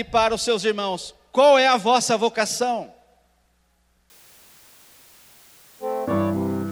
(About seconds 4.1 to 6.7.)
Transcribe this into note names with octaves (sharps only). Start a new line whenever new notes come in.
A3 C4
G2 E3 C#5 D5
C3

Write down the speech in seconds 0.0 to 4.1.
para os seus irmãos: qual é a vossa vocação?